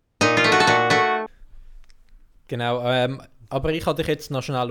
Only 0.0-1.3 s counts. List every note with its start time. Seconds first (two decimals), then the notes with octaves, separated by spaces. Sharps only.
0.21 A#2 D#4
0.37 F4
0.44 A3
0.52 F#4
0.60 A4
0.67 A#2 F#4
0.90 A3 F#4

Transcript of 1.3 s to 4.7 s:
Genau, ähm, aber ich hatte dich jetzt noch schnell